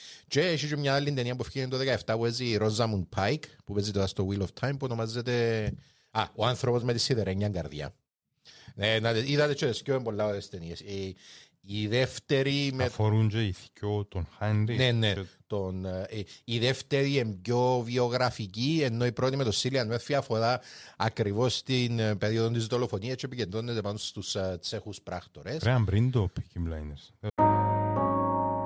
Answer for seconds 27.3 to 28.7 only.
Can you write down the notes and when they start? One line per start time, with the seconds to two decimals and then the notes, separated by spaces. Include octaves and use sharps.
27.38 G#1 G#2 F#3 D#4
27.96 G#1 G#2 F#3 C#4